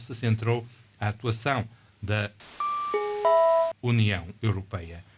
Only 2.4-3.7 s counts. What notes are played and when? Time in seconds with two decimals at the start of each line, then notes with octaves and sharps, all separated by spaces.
2.60 D6
2.94 G#4
3.25 E5 B5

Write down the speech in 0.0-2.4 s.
se centrou a atuação da